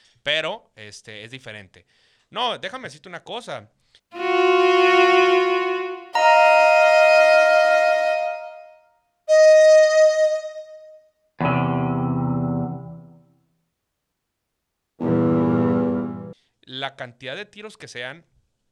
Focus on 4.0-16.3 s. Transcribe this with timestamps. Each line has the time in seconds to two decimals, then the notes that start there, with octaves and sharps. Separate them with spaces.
4.16 F4 F#4
6.15 D#5 F5 A#5
9.28 D#5
11.41 E2 C3
15.00 E2 G2 A#2 E3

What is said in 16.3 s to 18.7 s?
La cantidad de tiros que sean